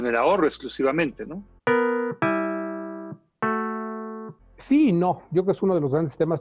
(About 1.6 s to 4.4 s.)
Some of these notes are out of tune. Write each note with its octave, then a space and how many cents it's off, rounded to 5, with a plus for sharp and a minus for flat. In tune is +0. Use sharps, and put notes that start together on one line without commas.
B3 +0 A#4 +0
G3 +0 E4 -10 G#5 -10
A3 +0 F#4 +5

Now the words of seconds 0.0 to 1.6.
En el ahorro exclusivamente, ¿no?